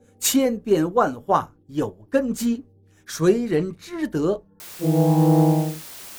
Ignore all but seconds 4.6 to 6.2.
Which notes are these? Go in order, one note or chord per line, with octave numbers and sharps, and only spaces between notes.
D#3 E3